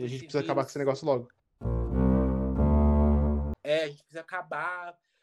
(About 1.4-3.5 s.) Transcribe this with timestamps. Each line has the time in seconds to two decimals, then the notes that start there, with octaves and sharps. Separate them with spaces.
1.62 A#1
1.92 C2
2.56 D2